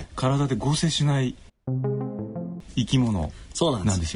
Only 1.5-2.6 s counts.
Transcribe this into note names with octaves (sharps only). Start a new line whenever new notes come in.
C3
G#3
C4
A2
F3